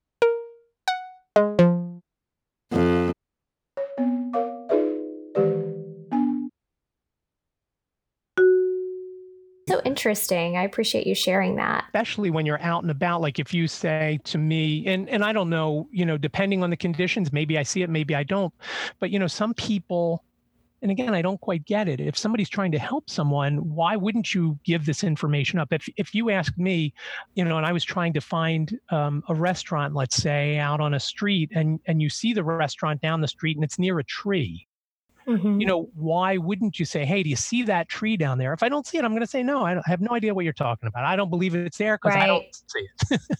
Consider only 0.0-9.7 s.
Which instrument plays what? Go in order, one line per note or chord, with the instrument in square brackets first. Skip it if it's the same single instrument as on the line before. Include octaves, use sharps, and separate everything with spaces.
[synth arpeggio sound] A#4
F#5
G#3
F3
[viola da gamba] F2
[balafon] C#5
B3 C4 C#5
A#4 C#5 F5 D6
D#4 F4 G#4 B4 D5 E5
D#3 E3 G#3 G4 B4 D5
B3 D4 G#5
[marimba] F#4